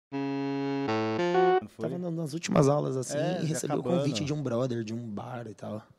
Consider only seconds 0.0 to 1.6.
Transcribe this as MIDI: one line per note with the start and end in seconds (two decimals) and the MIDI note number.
0.13 0.87 49
0.87 1.16 45
1.18 1.50 53
1.34 1.58 66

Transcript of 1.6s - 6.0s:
não foi? Tava na- nas últimas aulas assim É, e recebeu o convite de um brother, de um bar e tal.